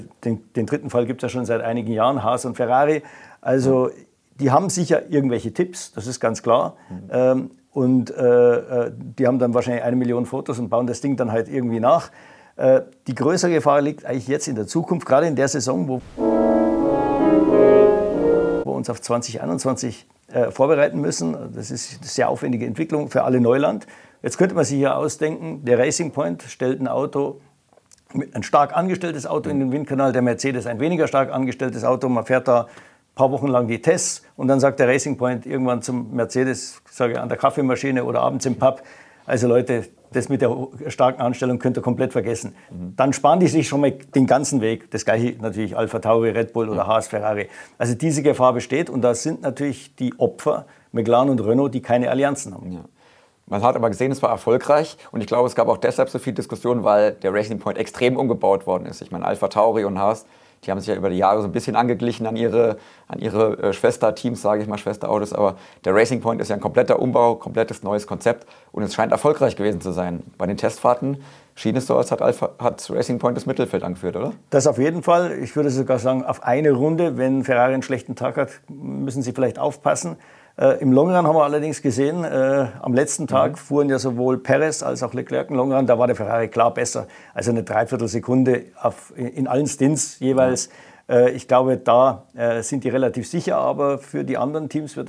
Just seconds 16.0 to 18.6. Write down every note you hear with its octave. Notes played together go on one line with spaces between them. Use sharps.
A#3 B3 C#4 D#4 E4 A4
G#2 B2 D3 C#4
A2 C#3 E3 G3 D#4 E4
F#2 C3 G#3
E2 D3 F3 D4 A#4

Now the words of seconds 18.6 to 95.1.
wir uns auf 2021 äh, vorbereiten müssen. Das ist eine sehr aufwendige Entwicklung für alle Neuland. Jetzt könnte man sich ja ausdenken, der Racing Point stellt ein Auto, ein stark angestelltes Auto in den Windkanal, der Mercedes ein weniger stark angestelltes Auto. Man fährt da paar Wochen lang die Tests und dann sagt der Racing Point irgendwann zum Mercedes, sage an der Kaffeemaschine oder abends im Pub, also Leute, das mit der starken Anstellung könnt ihr komplett vergessen. Mhm. Dann sparen die sich schon mal den ganzen Weg. Das gleiche natürlich Alpha Tauri, Red Bull oder Haas, Ferrari. Also diese Gefahr besteht und da sind natürlich die Opfer, McLaren und Renault, die keine Allianzen haben. Ja. Man hat aber gesehen, es war erfolgreich und ich glaube, es gab auch deshalb so viel Diskussion, weil der Racing Point extrem umgebaut worden ist. Ich meine, Alpha Tauri und Haas, die haben sich ja über die Jahre so ein bisschen angeglichen an ihre, an ihre äh, Schwesterteams, sage ich mal, Schwesterautos, aber der Racing Point ist ja ein kompletter Umbau, komplettes neues Konzept und es scheint erfolgreich gewesen zu sein. Bei den Testfahrten schien es so, als hat, Alpha, hat Racing Point das Mittelfeld angeführt, oder? Das auf jeden Fall. Ich würde sogar sagen, auf eine Runde, wenn Ferrari einen schlechten Tag hat, müssen sie vielleicht aufpassen. Äh, Im Longrun haben wir allerdings gesehen, äh, am letzten Tag mhm. fuhren ja sowohl Perez als auch Leclerc im Longrun, da war der Ferrari klar besser. Also eine Dreiviertelsekunde auf, in allen Stints jeweils. Mhm. Äh, ich glaube, da äh, sind die relativ sicher, aber für die anderen Teams wird